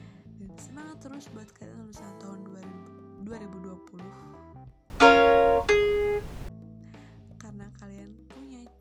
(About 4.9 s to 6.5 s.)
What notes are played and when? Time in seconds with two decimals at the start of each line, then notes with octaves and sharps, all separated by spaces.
5.00 C#4 F4 A#4 C#5
5.69 G#4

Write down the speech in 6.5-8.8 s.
karena kalian punya